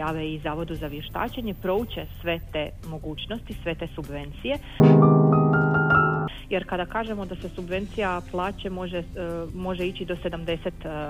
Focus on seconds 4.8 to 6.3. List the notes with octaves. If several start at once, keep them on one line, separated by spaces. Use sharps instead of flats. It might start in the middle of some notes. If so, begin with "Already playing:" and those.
Already playing: C3 D#3 G#3 B3
D6
D#6
F6
F6
F6
E6